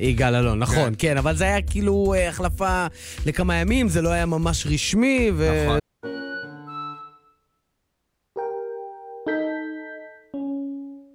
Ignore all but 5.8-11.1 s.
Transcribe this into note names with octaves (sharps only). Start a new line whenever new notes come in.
F3 C#4 A#4 F#6
D3
E6
G4 A#4 G5
D#4 A4 G6 B6
C#4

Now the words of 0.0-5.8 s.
יגאל אלון, נכון, כן. כן, אבל זה היה כאילו אה, החלפה לכמה ימים, זה לא היה ממש רשמי, נכון.